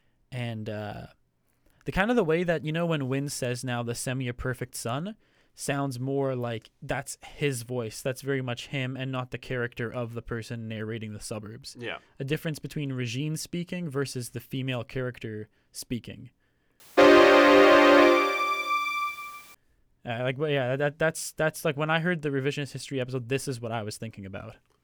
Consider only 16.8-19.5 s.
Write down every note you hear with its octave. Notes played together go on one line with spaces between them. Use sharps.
D4 F4 G4 C5 C#5 D#5
D6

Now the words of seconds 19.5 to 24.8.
Uh, like, but yeah, that that's that's like when I heard the revisionist history episode. This is what I was thinking about.